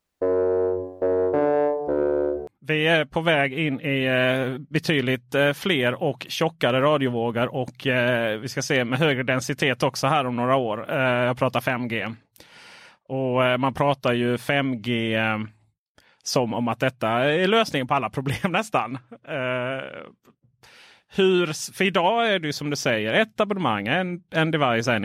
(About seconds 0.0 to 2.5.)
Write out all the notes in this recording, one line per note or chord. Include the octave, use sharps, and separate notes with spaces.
F#2
F#2
D3
D2